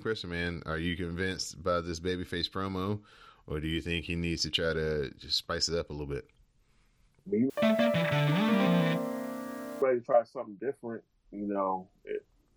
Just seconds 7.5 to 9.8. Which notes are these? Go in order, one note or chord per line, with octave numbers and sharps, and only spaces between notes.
D5
A3 E5
A#3 D5
E3 D5
D3
D4
A3
G3 A#3
C4
F3
E3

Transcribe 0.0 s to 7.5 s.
question, man. Are you convinced by this babyface promo, or do you think he needs to try to just spice it up a little bit? I mean, you